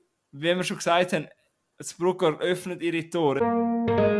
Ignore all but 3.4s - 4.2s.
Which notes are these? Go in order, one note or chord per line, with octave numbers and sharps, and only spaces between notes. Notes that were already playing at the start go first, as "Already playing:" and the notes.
Already playing: A#3
A#3
G#3